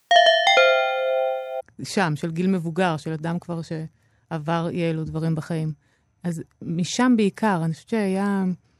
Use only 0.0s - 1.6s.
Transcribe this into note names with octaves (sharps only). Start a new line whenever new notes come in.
F5
E5
E5
G5
C5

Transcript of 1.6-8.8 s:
שם, של גיל מבוגר, של אדם כבר שעבר אי אלו דברים בחיים. אז משם בעיקר, אני חושבת שהיה,